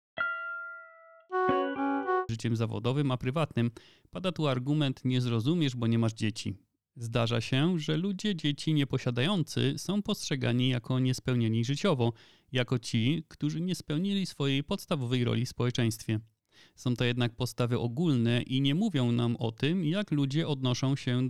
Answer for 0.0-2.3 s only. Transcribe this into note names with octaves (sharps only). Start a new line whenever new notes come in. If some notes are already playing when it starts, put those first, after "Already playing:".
E5 F6
F#4
C#4 B4 C#5
C#4 G4 B4
F#4